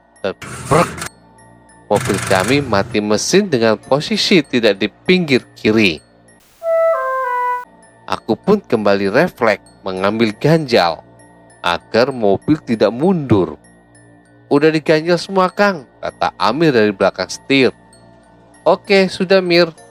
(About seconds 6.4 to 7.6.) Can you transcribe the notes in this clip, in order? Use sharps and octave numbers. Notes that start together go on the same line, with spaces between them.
E5
C5
B4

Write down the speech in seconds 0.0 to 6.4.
dan. Mobil kami mati mesin dengan posisi tidak di pinggir kiri.